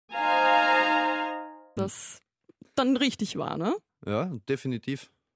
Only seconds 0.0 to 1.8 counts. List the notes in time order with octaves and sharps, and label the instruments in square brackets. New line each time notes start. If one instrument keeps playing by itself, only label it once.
[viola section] D#4 C5 F5 G#5 A#5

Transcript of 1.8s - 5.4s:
das dann richtig war, ne? Ja, definitiv.